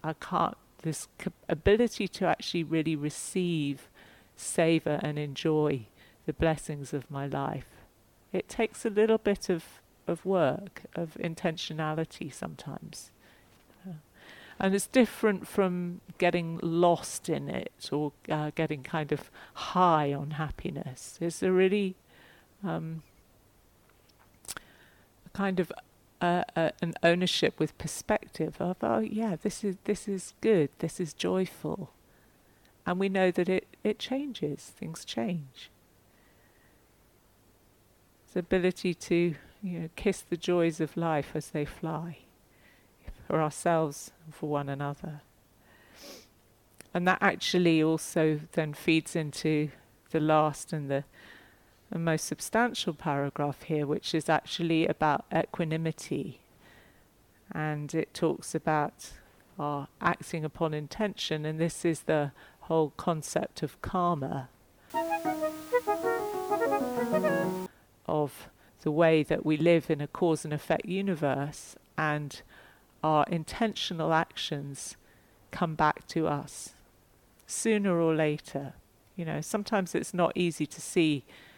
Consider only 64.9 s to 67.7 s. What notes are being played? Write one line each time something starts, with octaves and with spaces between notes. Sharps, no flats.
E4 A#5
G#5
D#4 F#5
D#5
B4
E4 G#4
F#4 A#4
G#4
F#4
E4 G#4
A#4
C#4
G#4
B3
A#3 B4
F#3 D#5
D#5
E3 C#5
F#3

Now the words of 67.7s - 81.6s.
of the way that we live in a cause and effect universe and our intentional actions come back to us sooner or later. You know, sometimes it's not easy to see